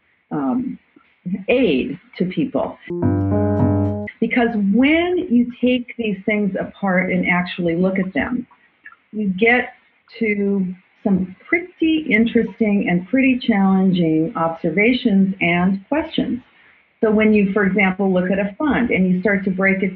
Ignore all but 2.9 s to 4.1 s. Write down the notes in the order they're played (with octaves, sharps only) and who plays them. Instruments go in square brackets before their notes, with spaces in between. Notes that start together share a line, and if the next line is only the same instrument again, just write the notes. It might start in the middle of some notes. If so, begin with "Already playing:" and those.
Already playing: [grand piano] F3
G2
G#3
G2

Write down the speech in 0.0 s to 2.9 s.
um, aid to people.